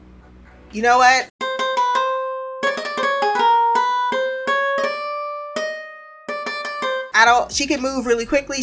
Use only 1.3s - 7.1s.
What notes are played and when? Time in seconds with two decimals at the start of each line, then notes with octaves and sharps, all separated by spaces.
1.41 C5
1.59 C5
1.77 B4
1.95 C5
2.63 C#5
2.67 D5
2.77 D#5
2.85 D5
2.97 C5
3.03 C#5
3.22 G#4
3.35 B4
3.39 A#4
3.75 B4
4.12 C5
4.47 C#5
4.78 D#5
4.84 D5
5.56 D#5
6.29 D5
6.46 D5
6.65 D5
6.82 C5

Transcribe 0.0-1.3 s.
you know what?